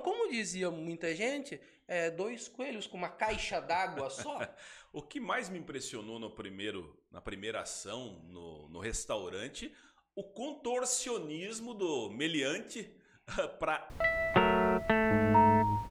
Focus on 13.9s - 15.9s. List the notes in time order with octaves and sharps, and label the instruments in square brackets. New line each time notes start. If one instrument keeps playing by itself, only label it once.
[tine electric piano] E5 B6
[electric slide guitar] F#3 A3 A#4
A3
[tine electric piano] G#2
[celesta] A#5